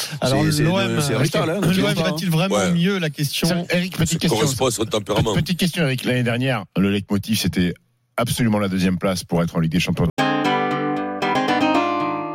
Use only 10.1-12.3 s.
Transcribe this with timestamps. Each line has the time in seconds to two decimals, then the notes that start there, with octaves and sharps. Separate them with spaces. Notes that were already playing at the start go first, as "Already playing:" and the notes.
10.18 D3 G#3 C4
10.44 D3 G3 B3
10.71 D3
10.96 G2
11.22 D#3 G3 B3
11.35 G#3 C4
11.48 G#2 B3 D4
11.61 C4 D#4
11.74 G#2 D4 F4
12.00 D#3